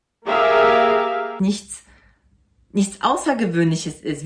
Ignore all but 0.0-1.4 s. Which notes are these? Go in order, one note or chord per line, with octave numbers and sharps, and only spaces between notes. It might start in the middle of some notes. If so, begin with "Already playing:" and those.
A#3 G4 G#4 A#4 E5 F5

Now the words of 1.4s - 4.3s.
nichts, nichts Außergewöhnliches ist.